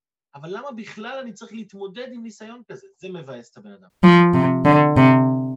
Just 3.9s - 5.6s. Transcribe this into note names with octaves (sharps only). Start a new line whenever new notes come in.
F3
C3
D3
C3